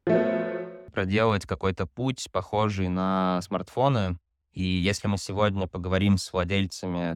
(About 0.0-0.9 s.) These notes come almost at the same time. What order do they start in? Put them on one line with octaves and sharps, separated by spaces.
F3 A3 F#3 B3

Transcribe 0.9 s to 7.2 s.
проделать какой-то путь, похожий на смартфоны. И если мы сегодня поговорим с владельцами